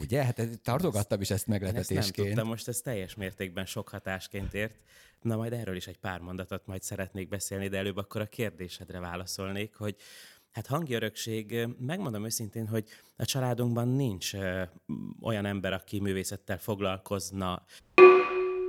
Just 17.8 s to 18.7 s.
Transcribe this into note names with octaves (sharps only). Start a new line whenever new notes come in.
F#4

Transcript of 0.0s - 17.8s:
Ugye? Hát tartogattam is ezt Ezt nem meglepetésként. tudtam, most ez teljes mértékben sok hatásként ért. Na majd erről is egy pár mondatot majd szeretnék beszélni, de előbb akkor a kérdésedre válaszolnék, hogy Hát hangi örökség, megmondom őszintén, hogy a családunkban nincs olyan ember, aki művészettel foglalkozna